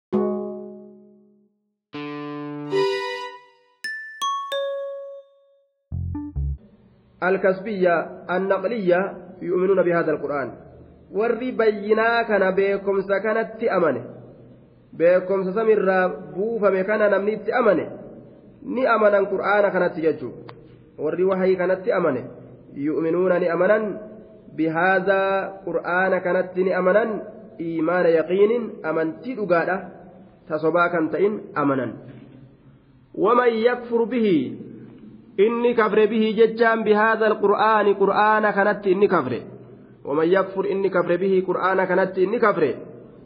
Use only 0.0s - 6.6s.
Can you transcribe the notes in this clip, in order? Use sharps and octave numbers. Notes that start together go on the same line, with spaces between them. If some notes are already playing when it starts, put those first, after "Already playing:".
G#3 F#4
D3
G4 B4 A#5 B5
A6
C#6
C#5
F1
D4
C#2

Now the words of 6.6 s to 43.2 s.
الكسبية النقلية يؤمنون بهذا القرآن warri bayyinaa kana beekomsa kanatti amane beekomsa samirraa buufame kana namni itti amane ni amanan qur'aana kanatti jechuun warri wahayii kanatti amane yu'minuuna ni amanan qur'aana kanatti ni amanan iimaana yaqiinin amantii dhugaadha tasobaa kan ta'in amanan waman yakfur bihi inni kafre bihi jechaan bihaada alqur'aani qur'aana kanatti inni kafre waman yakfur inni kafre bihi qur'aana kanatti inni kafre